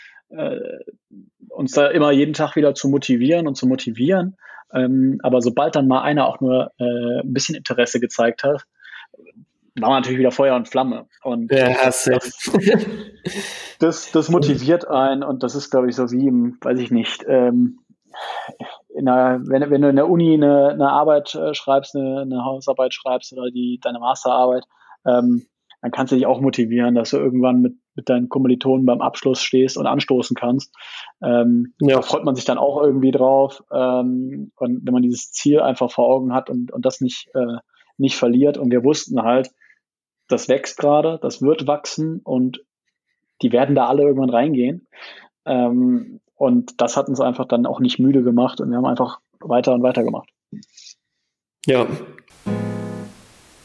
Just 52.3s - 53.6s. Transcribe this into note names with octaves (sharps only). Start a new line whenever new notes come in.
A2 F3 G#3 B3